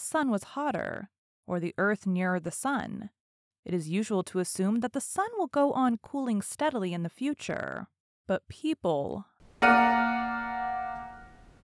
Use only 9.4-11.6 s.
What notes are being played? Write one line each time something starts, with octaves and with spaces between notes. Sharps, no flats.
A#3 D5 F#5 F6 D#7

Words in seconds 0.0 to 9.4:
sun was hotter, or the earth nearer the sun. It is usual to assume that the sun will go on cooling steadily in the future. But people,